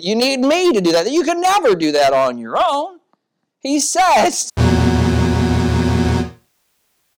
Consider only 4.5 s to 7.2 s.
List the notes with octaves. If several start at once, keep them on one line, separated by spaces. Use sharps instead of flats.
E2 A#2 F#3